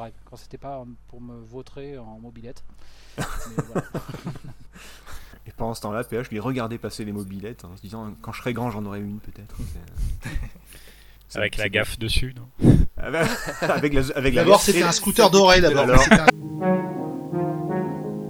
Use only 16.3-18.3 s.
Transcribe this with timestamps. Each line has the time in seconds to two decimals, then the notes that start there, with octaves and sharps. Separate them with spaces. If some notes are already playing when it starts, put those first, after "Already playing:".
Already playing: D#3 G#3
16.41 D#3
16.59 F#3 G#3
16.77 F4
16.95 D#3 C4
17.13 C4
17.32 D#3 F3
17.50 F4
17.68 F#3 G#3
17.85 C4
18.03 G#3